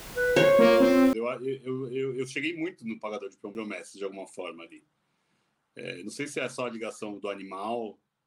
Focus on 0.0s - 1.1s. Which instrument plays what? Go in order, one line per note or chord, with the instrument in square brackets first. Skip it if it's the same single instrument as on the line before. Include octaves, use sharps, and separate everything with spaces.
[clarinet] B4
[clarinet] C5 [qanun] C#5
[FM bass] A#3 [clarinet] F4
[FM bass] C4